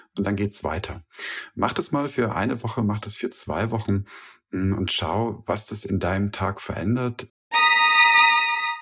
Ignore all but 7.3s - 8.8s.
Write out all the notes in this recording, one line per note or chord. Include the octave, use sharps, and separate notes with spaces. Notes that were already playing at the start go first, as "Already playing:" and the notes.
A#5 D#6 B6